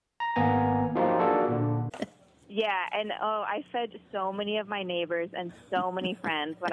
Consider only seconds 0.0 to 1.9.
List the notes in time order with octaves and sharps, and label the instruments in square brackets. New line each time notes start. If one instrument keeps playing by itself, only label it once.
[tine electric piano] A#5
G#1 A#3 B3 G#5 A#5
F3 F#3 A#3 D#4 F4 G4
A#3 D4 F#4 G#4 A4
A#2 D3